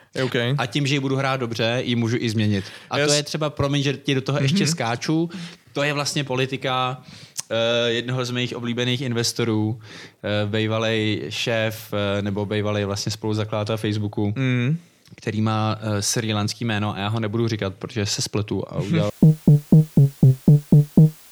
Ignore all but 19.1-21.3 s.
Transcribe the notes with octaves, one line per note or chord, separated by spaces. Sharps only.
D#3
D3
D#3
C#3
C3
D3
D3
D#3